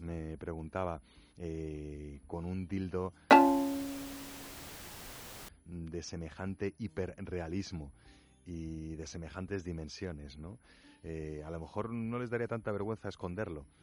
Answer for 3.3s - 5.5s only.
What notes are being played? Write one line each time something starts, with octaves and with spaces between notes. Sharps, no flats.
C#4 F4 A5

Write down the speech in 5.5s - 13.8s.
de semejante hiperrealismo y de semejantes dimensiones, ¿no? Eh, a lo mejor no les daría tanta vergüenza esconderlo,